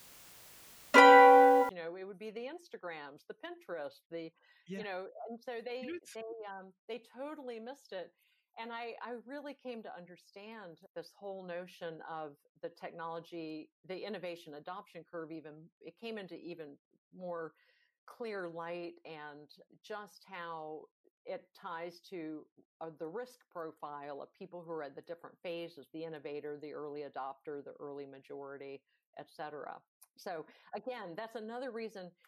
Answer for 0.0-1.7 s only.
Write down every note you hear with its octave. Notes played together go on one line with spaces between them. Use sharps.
C#4 B4 G5 B5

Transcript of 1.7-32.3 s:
You know, it would be the Instagrams, the Pinterest, the, yeah. you know, and so they, they, um, they totally missed it. And I, I really came to understand this whole notion of the technology, the innovation adoption curve, even, it came into even more clear light and just how it ties to uh, the risk profile of people who are at the different phases the innovator the early adopter the early majority etc so again that's another reason